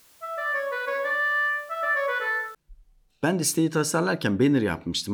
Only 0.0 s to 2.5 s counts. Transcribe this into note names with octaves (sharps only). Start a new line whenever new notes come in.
E5
D5
C#5
B4
C#5
D5
E5
D5
C#5
B4
A4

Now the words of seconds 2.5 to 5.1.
Ben de siteyi tasarlarken banner yapmıştım.